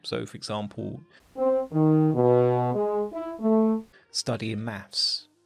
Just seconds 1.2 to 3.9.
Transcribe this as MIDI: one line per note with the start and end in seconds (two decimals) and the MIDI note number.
1.37 1.60 60
1.72 2.09 51
2.14 2.70 47
2.75 3.03 56
3.12 3.32 64
3.41 3.75 57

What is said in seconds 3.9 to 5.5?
studying maths.